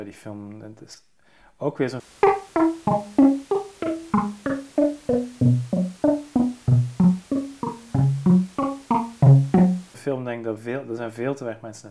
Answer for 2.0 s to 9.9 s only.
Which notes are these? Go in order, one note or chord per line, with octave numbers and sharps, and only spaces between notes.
G4
E4
G#3
C#4
G4
E4
G#3
C#4
D4
B3
B2
F#3
D4
B3
B2
F#3
C#4
A#3
C#3
F#3
C#4
A#3
C#3
F#3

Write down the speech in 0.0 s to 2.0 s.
die film. Het is ook weer zo'n